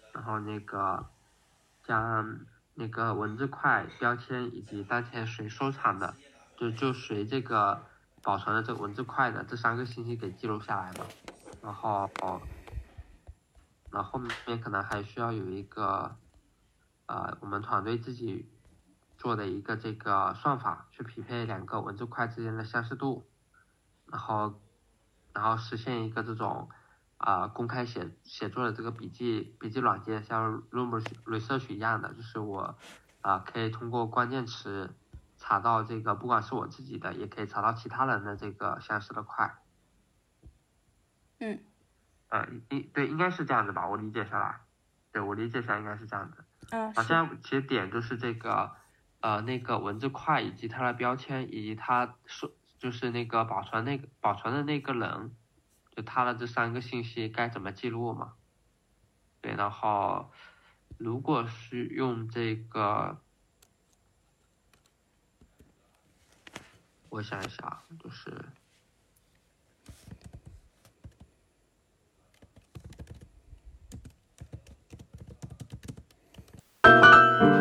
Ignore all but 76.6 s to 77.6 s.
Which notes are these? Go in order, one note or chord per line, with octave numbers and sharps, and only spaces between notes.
B2 A#3 E4 E6 G6
D6 F#6
E6 G6
D3 G3 A#3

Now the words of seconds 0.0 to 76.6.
然后那个将那个文字块标签以及当前谁收藏的，就就随这个保存的这个文字块的这三个信息给记录下来嘛，然后，然后后面可能还需要有一个，呃，我们团队自己做的一个这个算法，去匹配两个文字块之间的相似度，然后，然后实现一个这种 啊、呃公开写写作的这个笔记笔记软件，像 Room Research 一样的，就是我 啊、可以通过关键词查到这个，不管是我自己的，也可以查到其他人的这个相似的块。嗯，呃，应对，应该是这样子吧，我理解下来，对我理解下来应该是这样子。嗯，好像其实点就是这个，呃，那个文字块以及它的标签，以及它说就是那个保存那个保存的那个人，就他的这三个信息该怎么记录嘛？对，然后如果是用这个，我想一想，就是。